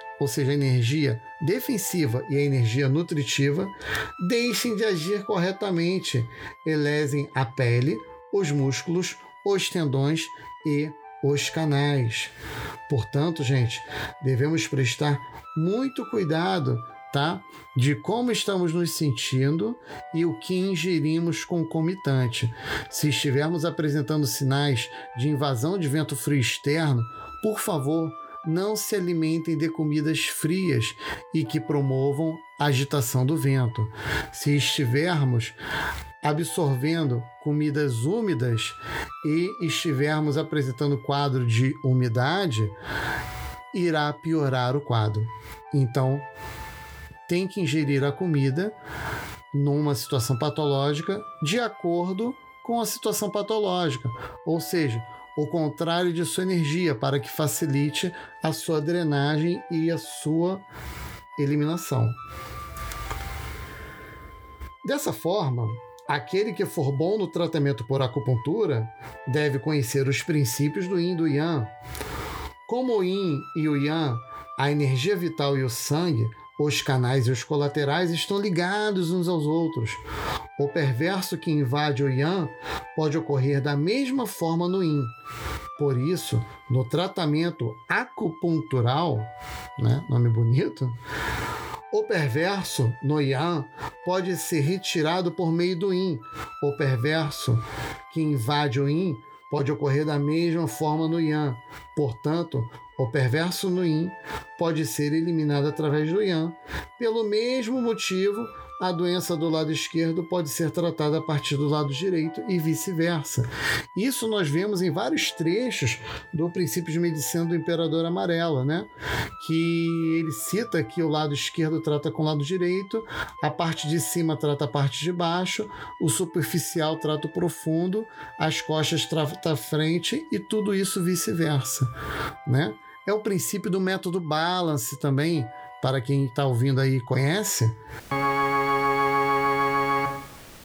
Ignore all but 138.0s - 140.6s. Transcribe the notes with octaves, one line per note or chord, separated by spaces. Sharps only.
C#3 G#4 C#6